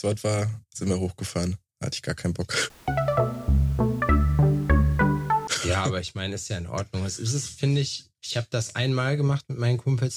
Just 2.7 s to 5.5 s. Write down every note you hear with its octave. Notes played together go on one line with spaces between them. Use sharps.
C#2 F#5
E5
D5
B2 A3 E5
C#2
B2 A3
D5
D2 E5
D3 G3
D2 C#5
D3 G3 B4
A4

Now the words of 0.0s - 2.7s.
dort war, sind wir hochgefahren. Hatte ich gar keinen Bock.